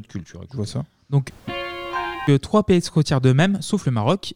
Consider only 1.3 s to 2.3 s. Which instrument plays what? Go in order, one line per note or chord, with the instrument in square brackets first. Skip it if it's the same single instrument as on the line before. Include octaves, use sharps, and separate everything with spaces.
[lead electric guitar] F4 [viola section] C#5
[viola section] G5 G#5 A#5 [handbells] C6 G6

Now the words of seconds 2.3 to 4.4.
euh, trois pays se retirent d'eux-mêmes, sauf le Maroc,